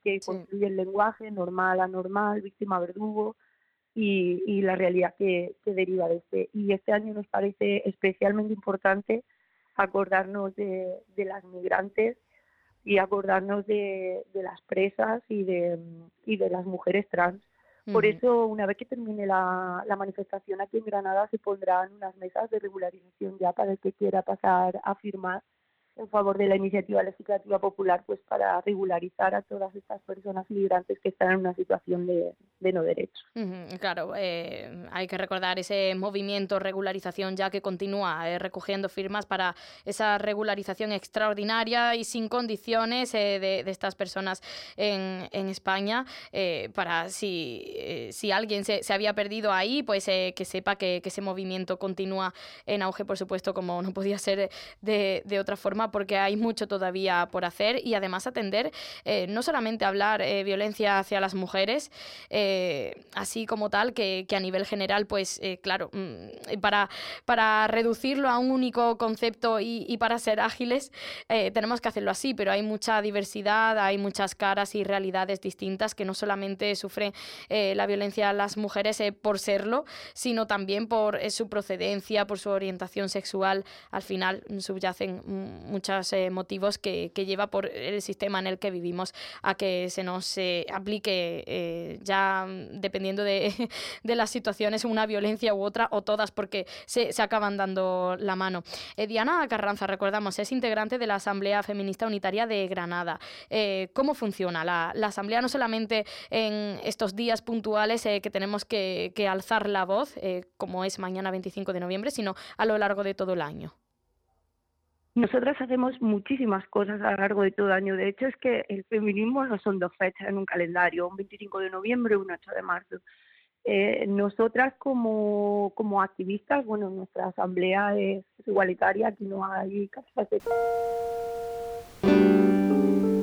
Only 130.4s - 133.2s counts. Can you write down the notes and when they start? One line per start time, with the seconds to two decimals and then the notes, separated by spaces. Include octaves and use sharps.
130.46 A#4 F5
132.04 G3 A3 B3 D4 F#4 G4
132.70 C#4 G4 G#4
133.03 A4